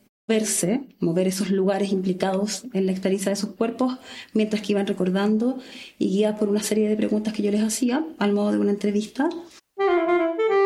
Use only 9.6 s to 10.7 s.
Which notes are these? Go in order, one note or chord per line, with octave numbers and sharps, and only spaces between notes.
G4
F4
E4
F4
E4
A4
G4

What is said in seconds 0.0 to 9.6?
verse, mover esos lugares implicados en la experiencia de sus cuerpos mientras que iban recordando y guiadas por una serie de preguntas que yo les hacía al modo de una entrevista